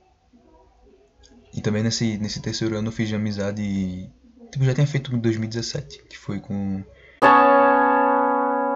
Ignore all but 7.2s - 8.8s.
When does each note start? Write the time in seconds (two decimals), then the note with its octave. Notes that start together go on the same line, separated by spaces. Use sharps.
7.22 B3 C#4 C#5 A5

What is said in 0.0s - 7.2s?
E também nesse, nesse terceiro ano eu fiz amizade. Tipo, já tinha feito em 2017, que foi com